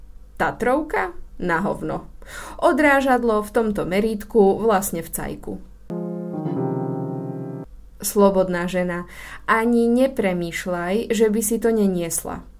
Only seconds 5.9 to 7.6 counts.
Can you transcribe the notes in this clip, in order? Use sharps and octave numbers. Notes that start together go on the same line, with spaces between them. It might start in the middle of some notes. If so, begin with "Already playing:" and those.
Already playing: F3 G#3
D#3 F#3
C#3 F3
C3 D#3